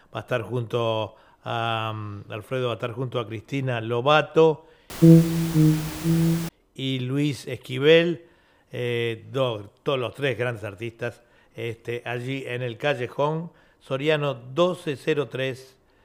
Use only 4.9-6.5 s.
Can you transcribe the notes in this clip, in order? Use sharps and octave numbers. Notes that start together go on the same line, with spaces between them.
E3
D#3
E3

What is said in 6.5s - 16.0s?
y Luis Esquivel, eh, todos los tres grandes artistas, este, allí en el callejón Soriano 1203,